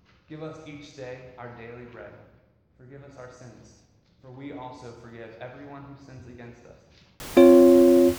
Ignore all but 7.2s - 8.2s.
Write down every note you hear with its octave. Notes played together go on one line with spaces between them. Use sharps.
C4 F4 C#5